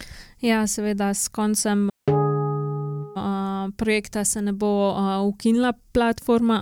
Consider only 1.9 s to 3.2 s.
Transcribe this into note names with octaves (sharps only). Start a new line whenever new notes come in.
D3 G#4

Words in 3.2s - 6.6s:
uh, projekta se ne bo uh, ukinila platforma,